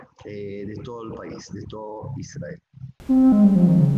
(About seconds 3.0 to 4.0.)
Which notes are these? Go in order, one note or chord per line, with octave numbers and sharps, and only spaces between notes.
C4
G#3
G3
F3
D#3
C#3